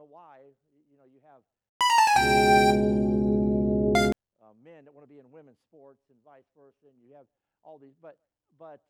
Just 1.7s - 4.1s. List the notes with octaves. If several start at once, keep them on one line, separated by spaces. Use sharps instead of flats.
B5
A#5
A5
G#5
C#2 B2 G#3 G5
F5